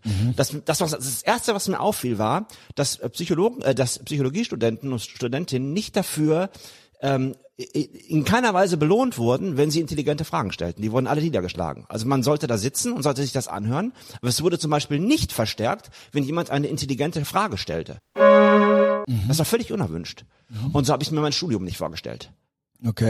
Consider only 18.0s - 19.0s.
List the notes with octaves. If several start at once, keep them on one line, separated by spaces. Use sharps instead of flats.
G#3 C#5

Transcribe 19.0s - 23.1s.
Mhm. Das war völlig unerwünscht. Und so habe ich mir mein Studium nicht vorgestellt. Okay.